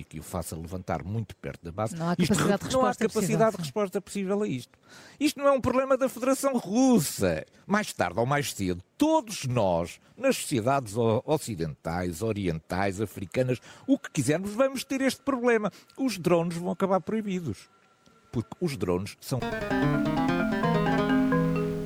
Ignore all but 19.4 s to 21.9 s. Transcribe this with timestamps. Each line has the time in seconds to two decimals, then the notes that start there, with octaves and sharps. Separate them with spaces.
19.42 A#3
19.52 A3
19.61 G#3
19.70 G3 C4
19.82 D3
19.94 A3
20.05 D#3
20.17 E3 C4
20.28 F3
20.40 A3
20.52 G3
20.63 E3 A#3
20.74 G#3
20.86 G3 C4
20.92 A3
20.98 G#3
21.10 C4
21.32 E3
21.56 G#4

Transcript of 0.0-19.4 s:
que o faça levantar muito perto da base, não há capacidade, isto, de, não há capacidade de resposta possível a isto. Isto não é um problema da Federação Russa. Mais tarde ou mais cedo, todos nós, nas sociedades ocidentais, orientais, africanas, o que quisermos, vamos ter este problema. Os drones vão acabar proibidos porque os drones são